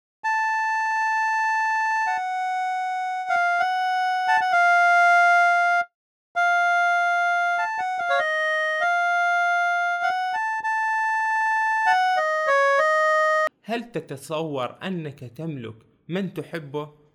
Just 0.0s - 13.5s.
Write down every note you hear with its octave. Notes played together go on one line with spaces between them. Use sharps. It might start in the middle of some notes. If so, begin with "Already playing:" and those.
A5
F#5
F5
F#5
A5
F#5
F5
F5
A5
F#5
F5
C#5
D#5
F5
F#5
A5
A5
F#5
D#5
C#5
D#5